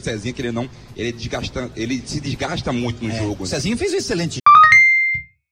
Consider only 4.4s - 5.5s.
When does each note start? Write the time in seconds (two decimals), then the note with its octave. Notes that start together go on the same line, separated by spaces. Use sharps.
4.46 D6
4.55 D#6
4.64 A#6
4.72 C7